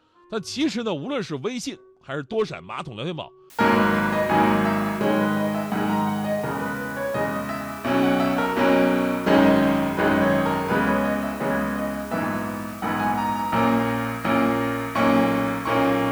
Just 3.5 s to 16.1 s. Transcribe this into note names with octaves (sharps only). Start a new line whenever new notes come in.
G#1 G#2 F#3 A#3 A#4
B4
B4
D#5
G#1 G#2 F#3 A#3 G#5
E5
G#2 D#3 G#3 C#5
B4
D#5
E5
G#2 D#3 G#3 F#5
A#5
F#5
D#5
E2 C#3 G#3 A#4
B4
B4
C#5
E2 C#3 G#3 D#5
E5
B1 B2 F#3 C#4 E5
F#5
E5
A#4
B1 B2 F#3 C#4
G#1 F#2 D#3 G#3 C#4
G#1 F#2 D#3 G#3 C#4 B4
C#5
A#4
C#2 C#3 E3 G#3 B3 B4
C#5
D#5
E5
C#2 C#3 E3 G#3 B3 C#5
D#5
A#1 G#2 E3 B3 E5
A#1 G#2 E3 B3 F#5
G#5
A#5
A#5
A#1 A#2 A#3 C#4 A#5
A#1 A#2 A#3 C#4
B1 A#2 A#3 C#4 C#6
B1 A#2 A#3 C#4 C#6